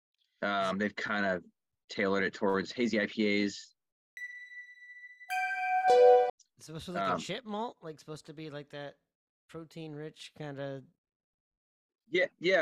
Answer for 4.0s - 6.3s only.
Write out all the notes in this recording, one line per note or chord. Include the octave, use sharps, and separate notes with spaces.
B6
F#5 G6 D7 D#7
B4 D5